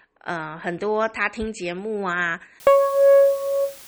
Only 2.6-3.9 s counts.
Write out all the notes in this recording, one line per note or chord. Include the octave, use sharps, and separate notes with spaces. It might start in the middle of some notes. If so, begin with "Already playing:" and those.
C#5